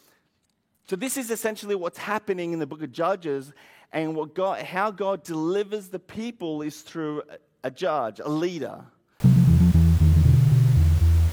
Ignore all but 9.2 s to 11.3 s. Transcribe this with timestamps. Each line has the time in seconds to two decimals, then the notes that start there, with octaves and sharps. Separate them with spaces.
9.24 C3 F#3
9.36 F3
9.47 E2 E3
9.60 F3
9.74 E2 E3
10.00 E2 D#3
10.16 D#3
10.25 B2 D3
10.51 B2
10.76 E2
11.01 E2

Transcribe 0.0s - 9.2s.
So, this is essentially what's happening in the book of Judges, and what God, how God delivers the people is through a, judge, a leader.